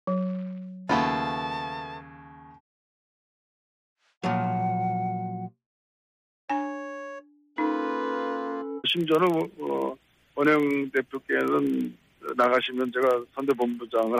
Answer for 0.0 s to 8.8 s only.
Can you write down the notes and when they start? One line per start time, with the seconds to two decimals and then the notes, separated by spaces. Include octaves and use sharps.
0.07 F#3
0.89 D#2 C#3 A3 B3 F4 A5
4.24 A#2 F3 F#3 F#5
6.50 D4 C#5 G#5
7.58 A#3 C#4 D#4 F4 A4 B4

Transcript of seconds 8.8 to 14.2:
심지어는 어, 원영 대표께는 나가시면 제가 선대본부장을